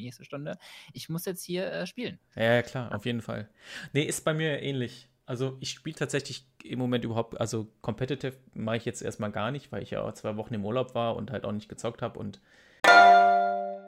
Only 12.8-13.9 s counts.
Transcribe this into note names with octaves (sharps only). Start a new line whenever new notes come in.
G3 F5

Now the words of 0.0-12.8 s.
nächste Stunde. Ich muss jetzt hier äh, spielen. Ja, ja, klar, auf jeden Fall. Nee, ist bei mir ähnlich. Also ich spiele tatsächlich im Moment überhaupt, also Competitive mache ich jetzt erstmal gar nicht, weil ich ja auch zwei Wochen im Urlaub war und halt auch nicht gezockt habe und